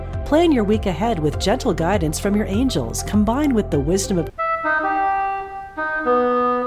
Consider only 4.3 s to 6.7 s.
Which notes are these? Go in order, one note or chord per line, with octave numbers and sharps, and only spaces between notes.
E5
D#4
G4
D#4
B3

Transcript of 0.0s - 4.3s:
Plan your week ahead with gentle guidance from your angels, combined with the wisdom of